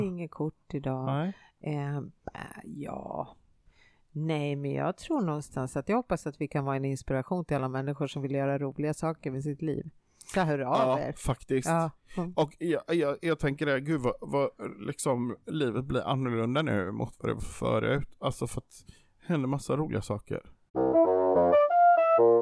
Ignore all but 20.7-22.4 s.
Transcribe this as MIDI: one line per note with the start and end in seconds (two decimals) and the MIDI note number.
20.75 20.93 36
20.94 21.03 64
21.05 21.30 42
21.35 21.49 41
21.52 21.63 74
21.69 21.92 77
21.97 22.16 76
22.18 22.38 46